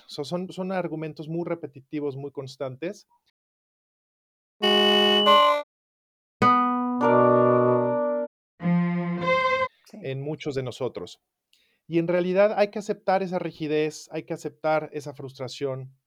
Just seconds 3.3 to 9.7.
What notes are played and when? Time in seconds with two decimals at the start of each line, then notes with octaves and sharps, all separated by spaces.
4.63 G#3 F#4 F#7
5.26 D4 C6
6.42 B3
7.01 B2 D4 A#4 D5
8.61 F3
9.22 C5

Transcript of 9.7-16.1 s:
en muchos de nosotros. Y en realidad hay que aceptar esa rigidez, hay que aceptar esa frustración